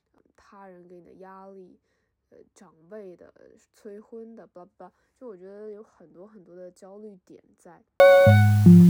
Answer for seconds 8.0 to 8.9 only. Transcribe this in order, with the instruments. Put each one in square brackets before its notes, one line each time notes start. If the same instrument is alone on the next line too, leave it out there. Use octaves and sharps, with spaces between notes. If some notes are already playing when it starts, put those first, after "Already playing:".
Already playing: [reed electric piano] C#5 [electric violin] F#5
[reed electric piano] G#2
F3